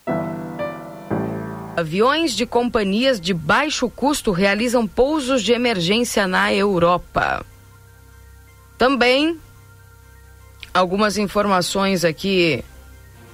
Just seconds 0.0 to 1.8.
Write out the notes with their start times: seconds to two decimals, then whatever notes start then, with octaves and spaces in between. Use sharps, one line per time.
0.07 G1 G2 E3 B3 E5
0.59 D5
1.11 A1 A2 G3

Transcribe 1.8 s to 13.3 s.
Aviões de companhias de baixo custo realizam pousos de emergência na Europa. Também algumas informações aqui